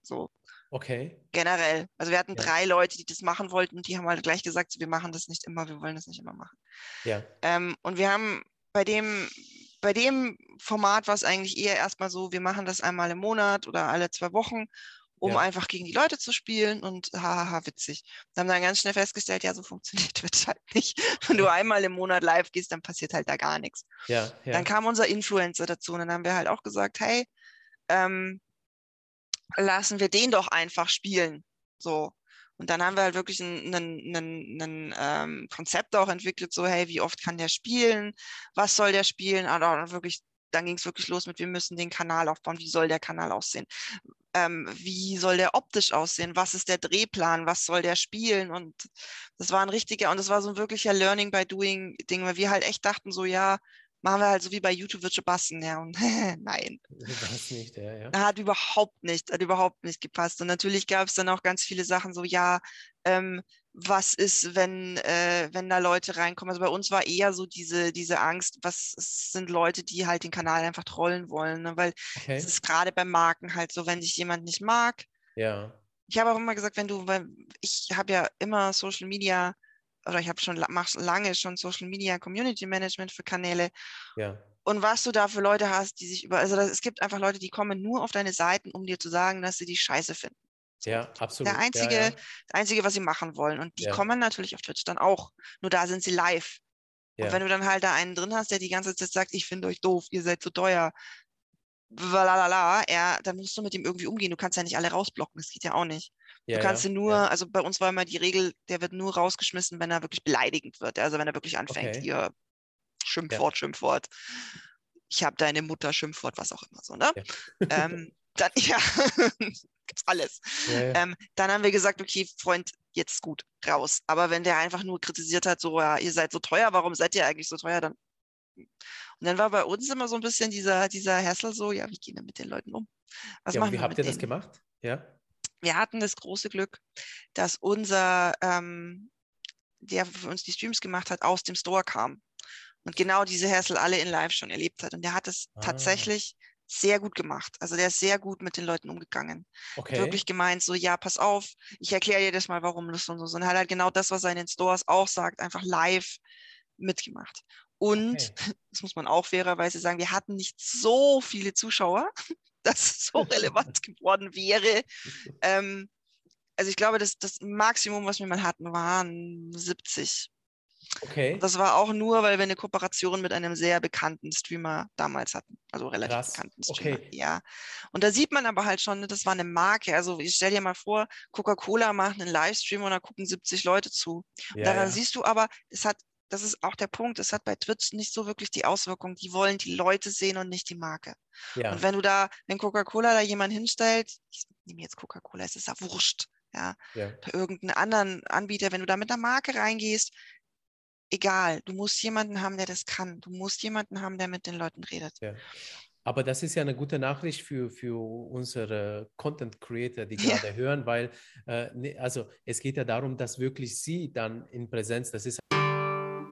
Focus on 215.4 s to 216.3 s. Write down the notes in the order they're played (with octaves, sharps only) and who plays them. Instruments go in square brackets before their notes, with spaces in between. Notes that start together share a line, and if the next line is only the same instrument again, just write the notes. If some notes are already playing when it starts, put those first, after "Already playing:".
[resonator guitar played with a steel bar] D3 G3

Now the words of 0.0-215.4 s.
So Okay. generell. Also wir hatten Ja. drei Leute, die das machen wollten und die haben halt gleich gesagt, wir machen das nicht immer, wir wollen das nicht immer machen. Ja. Ähm, und wir haben bei dem, bei dem Format war es eigentlich eher erstmal so, wir machen das einmal im Monat oder alle zwei Wochen, um Ja. einfach gegen die Leute zu spielen und hahaha, witzig. Wir haben dann ganz schnell festgestellt, ja, so funktioniert Twitch halt nicht. Wenn du einmal im Monat live gehst, dann passiert halt da gar nichts. Ja. Ja. Dann kam unser Influencer dazu und dann haben wir halt auch gesagt, hey, ähm, lassen wir den doch einfach spielen. So. Und dann haben wir halt wirklich ein, ein, ein, ein ähm, Konzept auch entwickelt, so, hey, wie oft kann der spielen? Was soll der spielen? Und dann wirklich, dann ging es wirklich los mit, wir müssen den Kanal aufbauen. Wie soll der Kanal aussehen? Ähm, wie soll der optisch aussehen? Was ist der Drehplan? Was soll der spielen? Und das war ein richtiger, und das war so ein wirklicher Learning by Doing Ding, weil wir halt echt dachten so, ja, machen wir halt so wie bei YouTube wird schon passen, ja. Und nein, Das nicht, ja, ja. hat überhaupt nicht, hat überhaupt nicht gepasst. Und natürlich gab es dann auch ganz viele Sachen, so ja, ähm, was ist, wenn äh, wenn da Leute reinkommen? Also bei uns war eher so diese diese Angst, was sind Leute, die halt den Kanal einfach trollen wollen, ne? weil Okay. es ist gerade bei Marken halt so, wenn dich jemand nicht mag. Ja. Ich habe auch immer gesagt, wenn du, weil ich habe ja immer Social Media oder ich habe schon la- mach lange schon Social Media Community Management für Kanäle Ja. und was du da für Leute hast, die sich über, also das, es gibt einfach Leute, die kommen nur auf deine Seiten, um dir zu sagen, dass sie die scheiße finden. Ja, absolut. Der einzige, Ja, ja. das Einzige, was sie machen wollen. Und die Ja. kommen natürlich auf Twitch dann auch. Nur da sind sie live. Und wenn du dann halt da einen drin hast, der die ganze Zeit sagt, ich finde euch doof, ihr seid zu teuer, lalala, ja, dann musst du mit ihm irgendwie umgehen. Du kannst ja nicht alle rausblocken, das geht ja auch nicht. Ja, Du kannst ja. ihn nur, Ja. also bei uns war immer die Regel, der wird nur rausgeschmissen, wenn er wirklich beleidigend wird. Also wenn er wirklich anfängt, Okay. hier Schimpfwort, Schimpfwort. Ich habe deine Mutter, Schimpfwort, was auch immer so, ne? Ähm, dann, ja, gibt's alles. Ähm, dann haben wir gesagt, okay, Freund, jetzt gut, raus. Aber wenn der einfach nur kritisiert hat, so, ja, ihr seid so teuer, warum seid ihr eigentlich so teuer, dann. Und dann war bei uns immer so ein bisschen dieser, dieser Hassel so, ja, wie gehen wir mit den Leuten um? Was ja, machen wie wir habt ihr das denen? gemacht? Ja. Wir hatten das große Glück, dass unser, ähm, der für uns die Streams gemacht hat, aus dem Store kam. Und genau diese Hassel alle in Live schon erlebt hat. Und der hat es Ah. tatsächlich sehr gut gemacht. Also der ist sehr gut mit den Leuten umgegangen. Okay. Wirklich gemeint, so, ja, pass auf, ich erkläre dir das mal, warum das und so. Und er hat halt genau das, was er in den Stores auch sagt, einfach live mitgemacht. Und, Okay. das muss man auch fairerweise sagen, wir hatten nicht so viele Zuschauer, dass es so relevant geworden wäre. Ähm, also ich glaube, das, das Maximum, was wir mal hatten, waren 70. Okay. Das war auch nur, weil wir eine Kooperation mit einem sehr bekannten Streamer damals hatten. Also relativ Krass. bekannten Streamer. Okay. Ja. Und da sieht man aber halt schon, ne, das war eine Marke. Also ich stell dir mal vor, Coca-Cola macht einen Livestream und da gucken 70 Leute zu. Ja, Daran ja. siehst du aber, es hat, das ist auch der Punkt, es hat bei Twitch nicht so wirklich die Auswirkung. Die wollen die Leute sehen und nicht die Marke. ja. Und wenn du da, wenn Coca-Cola da jemand hinstellt, ich nehme jetzt Coca-Cola, es ist ja wurscht, ja, ja. irgendeinen anderen Anbieter, wenn du da mit einer Marke reingehst, egal, du musst jemanden haben, der das kann. Du musst jemanden haben, der mit den Leuten redet. Ja. Aber das ist ja eine gute Nachricht für, für unsere Content Creator, die Ja. gerade hören, weil äh, ne- also es geht ja darum, dass wirklich sie dann in Präsenz, das ist